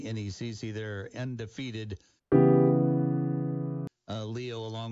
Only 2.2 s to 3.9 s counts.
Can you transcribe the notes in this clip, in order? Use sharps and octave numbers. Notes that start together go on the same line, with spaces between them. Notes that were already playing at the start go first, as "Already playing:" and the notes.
C#3 E3 B3 G4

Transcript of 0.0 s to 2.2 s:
NECC. They're undefeated.